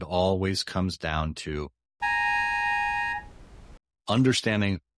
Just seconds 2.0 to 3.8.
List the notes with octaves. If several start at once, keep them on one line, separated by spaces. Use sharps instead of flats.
G#5 A#5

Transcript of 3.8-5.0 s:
understanding